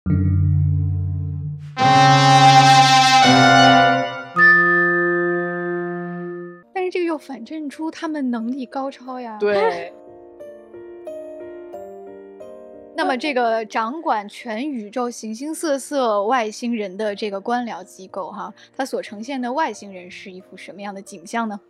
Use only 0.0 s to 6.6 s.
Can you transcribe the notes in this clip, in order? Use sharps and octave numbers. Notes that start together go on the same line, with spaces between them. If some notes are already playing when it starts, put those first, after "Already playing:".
F#2 D3
C#3 C4 G5
C3 C4 B4 D5 F5 F#5
F3 D#6 A6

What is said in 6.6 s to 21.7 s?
但是这个又反衬出他们能力高超呀。。对，那么，这个掌管全宇宙形形色色外星人的这个官僚机构，哈，它所呈现的外星人是一幅什么样的景象呢？